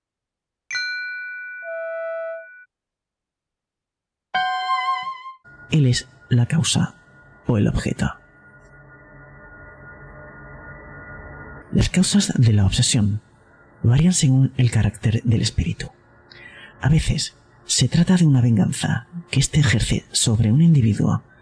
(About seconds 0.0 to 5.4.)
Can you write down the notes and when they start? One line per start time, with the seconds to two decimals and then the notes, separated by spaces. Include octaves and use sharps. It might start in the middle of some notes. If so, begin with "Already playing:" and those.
0.71 F#6 B6 D7
1.65 E5
4.35 F#5 C6 G6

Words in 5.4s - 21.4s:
él es la causa o el objeto. Las causas de la obsesión varían según el carácter del espíritu. A veces se trata de una venganza que éste ejerce sobre un individuo